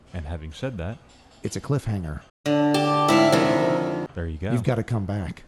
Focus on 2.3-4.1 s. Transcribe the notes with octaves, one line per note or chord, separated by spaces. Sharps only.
D3
G4 A5
G#2 E4 E5 F5
F2 C3 D#3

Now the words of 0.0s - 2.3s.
And having said that, It's a cliffhanger.